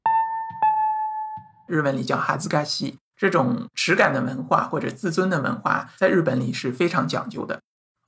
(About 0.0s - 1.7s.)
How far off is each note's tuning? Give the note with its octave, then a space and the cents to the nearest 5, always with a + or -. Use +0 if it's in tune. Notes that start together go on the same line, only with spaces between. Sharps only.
A5 +30
A5 -30